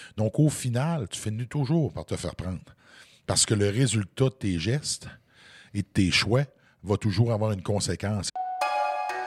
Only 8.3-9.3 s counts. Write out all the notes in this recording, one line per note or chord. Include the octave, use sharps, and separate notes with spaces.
F#5
D5 F5 G#5
B2